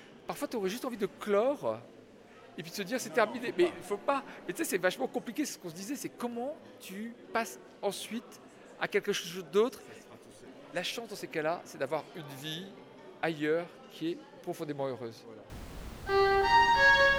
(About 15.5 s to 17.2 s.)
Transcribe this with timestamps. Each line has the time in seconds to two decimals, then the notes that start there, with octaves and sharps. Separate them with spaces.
16.08 G4
16.44 A#5
16.77 C#5